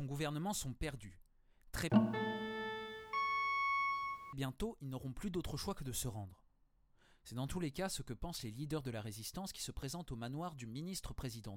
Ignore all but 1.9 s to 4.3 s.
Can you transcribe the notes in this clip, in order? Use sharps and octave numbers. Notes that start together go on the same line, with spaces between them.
A#2 G#3 A3
A4
C#6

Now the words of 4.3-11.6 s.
bientôt, ils n'auront plus d'autre choix que de se rendre. C'est dans tous les cas ce que pensent les leaders de la résistance qui se présentent au manoir du ministre-président